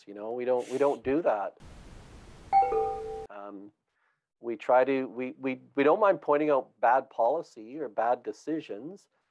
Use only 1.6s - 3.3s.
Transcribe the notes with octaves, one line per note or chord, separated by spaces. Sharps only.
G5
B4
A4